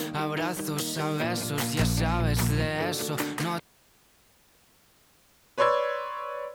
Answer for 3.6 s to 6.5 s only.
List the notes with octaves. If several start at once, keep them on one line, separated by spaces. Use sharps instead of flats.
B4 C#5 D5 C6 E6 G#6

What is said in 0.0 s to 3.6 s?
abrazos a besos, ya sabes de eso, no